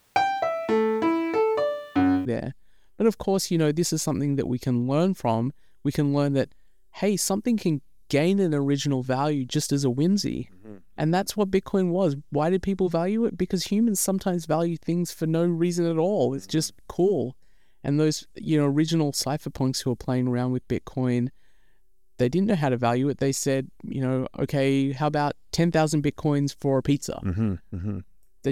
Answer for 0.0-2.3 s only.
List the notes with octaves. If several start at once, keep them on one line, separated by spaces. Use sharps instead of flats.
G5
E5
A3
E4
A4
D5
F#2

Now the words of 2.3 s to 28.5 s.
there. But of course, you know, this is something that we can learn from. We can learn that, hey, something can gain an original value just as a whimsy. Mm-hmm. And that's what Bitcoin was. Why did people value it? Because humans sometimes value things for no reason at all. It's just cool. And those, you know, original cypherpunks who were playing around with Bitcoin, they didn't know how to value it. They said, you know, okay, how about 10,000 Bitcoins for a pizza? Mm-hmm. Mm-hmm. They